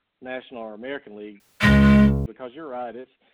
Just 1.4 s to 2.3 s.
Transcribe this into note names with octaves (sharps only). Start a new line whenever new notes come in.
C#2 G#3